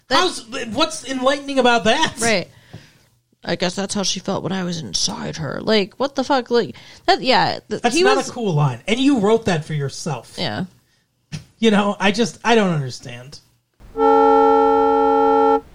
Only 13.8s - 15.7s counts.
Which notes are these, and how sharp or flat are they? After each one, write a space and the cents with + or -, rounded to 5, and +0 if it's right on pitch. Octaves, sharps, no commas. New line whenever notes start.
C#4 +0 A4 +35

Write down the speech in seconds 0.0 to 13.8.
That, How's what's enlightening about that? right. I guess that's how she felt when I was inside her. Like what the fuck? Like that? Yeah. th- That's he not was. a cool line. And you wrote that for yourself. yeah. You know, I just I don't understand.